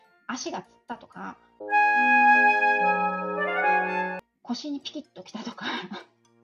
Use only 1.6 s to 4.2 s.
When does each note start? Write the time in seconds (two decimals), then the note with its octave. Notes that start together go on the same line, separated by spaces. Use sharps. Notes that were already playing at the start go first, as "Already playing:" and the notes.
Already playing: G#2
1.71 G#5
1.92 B3
2.34 G#2
2.78 F#3
3.21 G#2
3.38 D5
3.46 F5
3.55 F#5
3.63 F#3 G#5
3.86 A5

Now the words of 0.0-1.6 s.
足がつったとか、